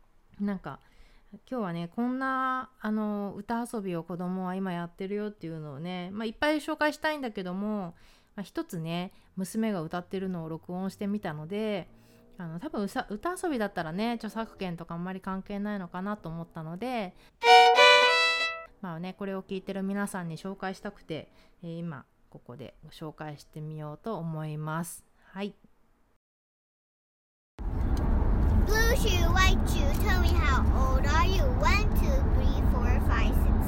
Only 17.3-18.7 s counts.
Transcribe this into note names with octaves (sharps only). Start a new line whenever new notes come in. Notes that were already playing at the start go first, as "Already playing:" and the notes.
A#4 F#5
B4 D5
E5